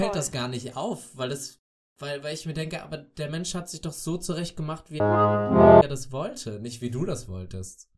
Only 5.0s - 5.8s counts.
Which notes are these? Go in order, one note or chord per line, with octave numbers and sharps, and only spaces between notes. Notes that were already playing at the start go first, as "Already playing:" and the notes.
Already playing: G#2 G#3
F4
G#4
F2 C3 F3 G#3 C4
B3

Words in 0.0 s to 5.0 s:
fällt das gar nicht auf, weil das, weil, weil ich mir denke, aber der Mensch hat sich doch so zurecht gemacht, wie